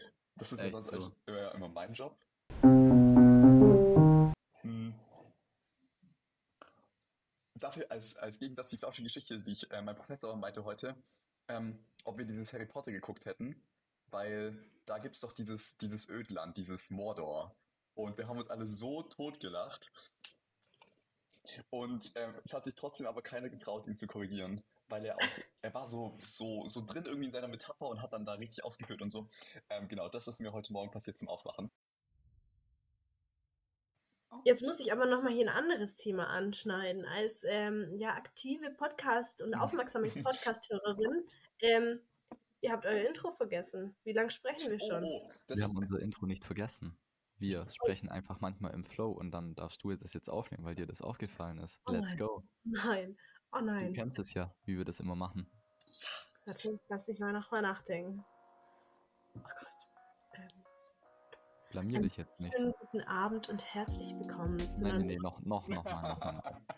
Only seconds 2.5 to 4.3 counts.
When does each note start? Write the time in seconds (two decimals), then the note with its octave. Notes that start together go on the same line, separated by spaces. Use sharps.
2.63 C3
2.91 B2
3.16 B2
3.43 C3
3.61 G#3
3.70 G3
3.96 D#3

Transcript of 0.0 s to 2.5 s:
Das ist ja sonst so. echt immer, immer mein Job.